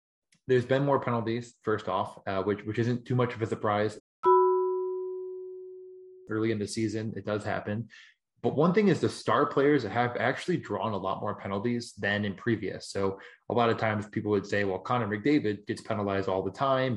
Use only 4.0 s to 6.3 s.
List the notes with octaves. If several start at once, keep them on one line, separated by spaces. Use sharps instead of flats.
F#4 B5 E6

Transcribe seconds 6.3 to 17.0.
early in the season. It does happen. But one thing is the star players have actually drawn a lot more penalties than in previous. So a lot of times people would say, well, Connor McDavid gets penalized all the time